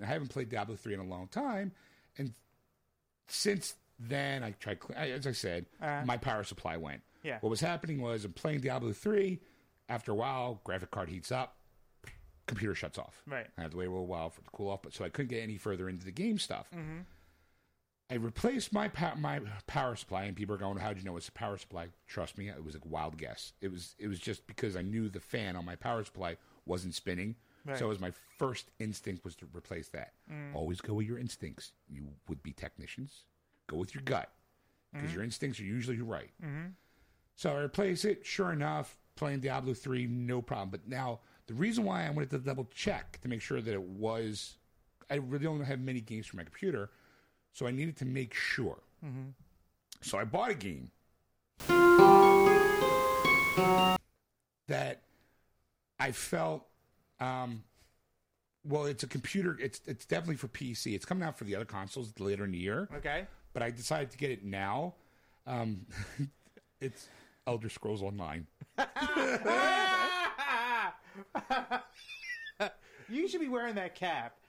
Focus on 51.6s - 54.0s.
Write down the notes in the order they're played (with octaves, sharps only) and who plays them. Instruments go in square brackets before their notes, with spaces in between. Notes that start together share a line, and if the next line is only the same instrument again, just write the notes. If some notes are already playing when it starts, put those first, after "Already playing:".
[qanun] F4
G3
C#6
G#4
C5
C#6
F#3
A#5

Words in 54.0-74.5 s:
that I felt, um, well, it's a computer. It's it's definitely for PC. It's coming out for the other consoles later in the year Okay. but I decided to get it now. Um, it's Elder Scrolls Online. You should be wearing that cap.